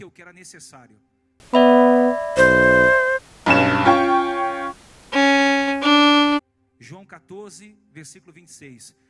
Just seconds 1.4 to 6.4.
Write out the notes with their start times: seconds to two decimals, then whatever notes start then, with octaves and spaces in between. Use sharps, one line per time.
1.54 B3 D5 E5 B5
2.37 B1 C5
3.46 B1 G2 C#4 E7
3.85 C#4 F4 G5 C#6
5.13 C#4
5.82 D4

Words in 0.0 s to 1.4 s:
O que era necessário.